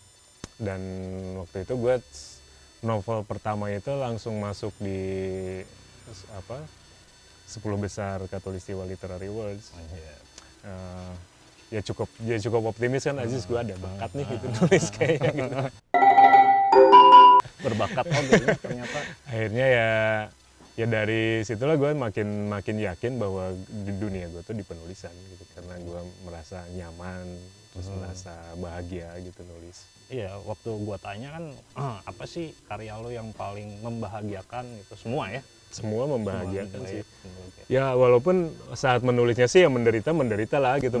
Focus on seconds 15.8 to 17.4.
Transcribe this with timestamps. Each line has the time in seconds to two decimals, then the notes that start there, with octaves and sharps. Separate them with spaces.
15.94 F5
16.02 G5
16.10 F5
16.18 G5
16.24 F5
16.33 G5
16.72 E4 G4 C5 A5
16.92 B5
17.12 B5